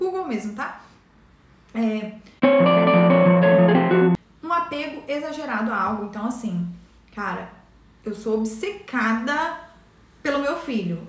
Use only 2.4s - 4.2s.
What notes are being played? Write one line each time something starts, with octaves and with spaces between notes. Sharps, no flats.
C4 C#5
F3
D5
A3
D5
F3
C4 C#5
F3
A3 C#5
F3
G#4
C4 G4
F3 F#4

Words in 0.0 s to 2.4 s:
Google mesmo, tá? é,